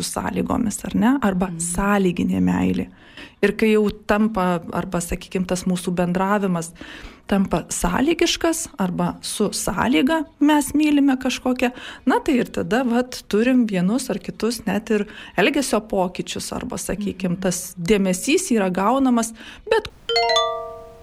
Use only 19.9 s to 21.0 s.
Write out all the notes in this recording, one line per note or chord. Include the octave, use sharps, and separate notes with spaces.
A#4
F5
A#5
E5
D6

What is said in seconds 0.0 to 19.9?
sąlygomis, ar ne? Arba mm. sąlyginė meilė. Ir kai jau tampa, arba, sakykime, tas mūsų bendravimas tampa sąlygiškas, arba su sąlyga mes mylime kažkokią, na tai ir tada, vat, turim vienus ar kitus net ir elgesio pokyčius, arba, sakykime, tas dėmesys yra gaunamas bet